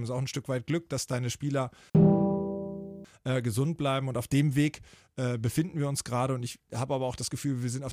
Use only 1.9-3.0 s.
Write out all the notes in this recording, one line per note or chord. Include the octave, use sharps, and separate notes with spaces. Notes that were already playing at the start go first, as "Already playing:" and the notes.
E3 G3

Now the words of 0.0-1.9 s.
Ist auch ein Stück weit Glück, dass deine Spieler